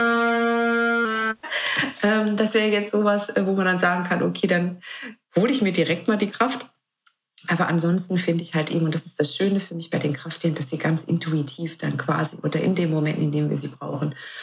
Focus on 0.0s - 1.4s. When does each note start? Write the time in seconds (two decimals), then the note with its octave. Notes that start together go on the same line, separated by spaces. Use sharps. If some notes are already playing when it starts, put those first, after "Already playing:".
Already playing: A#3
1.05 A3